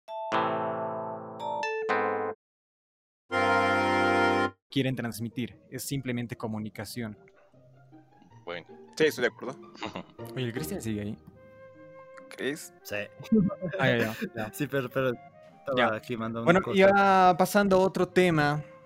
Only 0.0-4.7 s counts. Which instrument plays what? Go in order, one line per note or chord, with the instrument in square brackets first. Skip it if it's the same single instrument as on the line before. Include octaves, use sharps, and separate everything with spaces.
[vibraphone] E5 A5
[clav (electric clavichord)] A2 C3 E3
[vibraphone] D5 A5 A#5
[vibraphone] A4 [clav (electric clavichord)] A5
[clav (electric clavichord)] G#2 B3 C4
[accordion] G2 C4 F4 A#4 C6